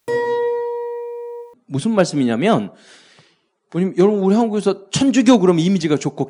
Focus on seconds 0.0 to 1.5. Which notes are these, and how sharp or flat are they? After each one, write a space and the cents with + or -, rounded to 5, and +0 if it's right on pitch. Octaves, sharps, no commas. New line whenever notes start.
A#4 +35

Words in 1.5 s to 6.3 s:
무슨 말씀이냐면 여러분 우리 한국에서 천주교 그러면 이미지가 좋고